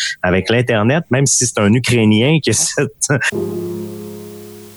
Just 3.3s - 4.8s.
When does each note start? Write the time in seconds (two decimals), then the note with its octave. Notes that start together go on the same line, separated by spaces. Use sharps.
3.32 G#2 F3 G#3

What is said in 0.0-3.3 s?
Avec l'Internet, même si c'est un Ukrainien qui a, cette-